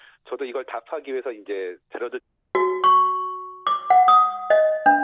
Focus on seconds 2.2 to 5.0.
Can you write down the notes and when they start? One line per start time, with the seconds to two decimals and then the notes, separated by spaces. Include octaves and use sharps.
2.55 F#4
2.84 C#6
3.67 D6
3.90 F#5
4.08 D#6
4.50 D#5
4.86 D4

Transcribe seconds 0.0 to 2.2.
저도 이걸 답하기 위해서 이제 자료를